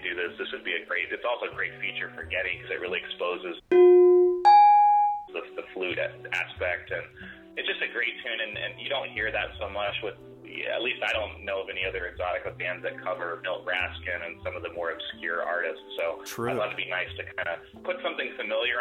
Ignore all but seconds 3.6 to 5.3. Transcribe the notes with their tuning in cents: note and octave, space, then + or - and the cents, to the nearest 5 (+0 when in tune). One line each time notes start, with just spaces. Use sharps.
F4 +45
G#5 -5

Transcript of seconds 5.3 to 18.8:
the the flute aspect, and it's just a great tune. And, and you don't hear that so much with. At least I don't know of any other Exotica bands that cover Milt Raskin and some of the more obscure artists. So True. I thought it'd be nice to kind of put something familiar